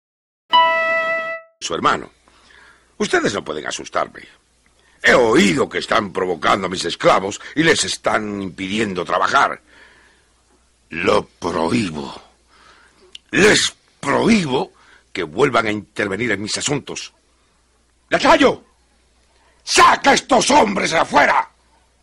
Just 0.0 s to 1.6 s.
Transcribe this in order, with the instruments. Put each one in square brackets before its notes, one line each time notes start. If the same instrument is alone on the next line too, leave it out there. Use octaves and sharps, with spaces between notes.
[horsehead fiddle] E5 [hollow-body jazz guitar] B5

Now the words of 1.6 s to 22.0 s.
su hermano. Ustedes no pueden asustarme. He oído que están provocando a mis esclavos y les están impidiendo trabajar. Lo prohíbo. Les prohíbo que vuelvan a intervenir en mis asuntos. ¡Lacayo! ¡Saca a estos hombres afuera!